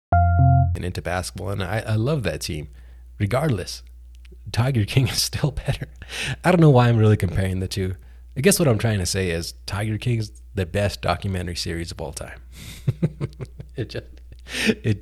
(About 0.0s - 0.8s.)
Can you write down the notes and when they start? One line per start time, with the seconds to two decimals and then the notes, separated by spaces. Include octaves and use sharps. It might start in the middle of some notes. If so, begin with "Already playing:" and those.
0.12 F2 F5
0.39 C3